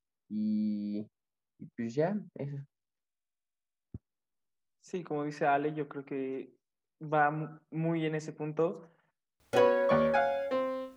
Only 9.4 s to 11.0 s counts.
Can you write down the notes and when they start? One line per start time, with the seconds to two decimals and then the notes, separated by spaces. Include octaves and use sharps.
9.53 B3 C#4 F#4 B4 C#5
9.89 D#2 D5 C#6
10.14 F5 F#5 G#5
10.51 C4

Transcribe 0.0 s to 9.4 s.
y, y pues ya, eso. Sí, como dice Ale, yo creo que va muy en ese punto.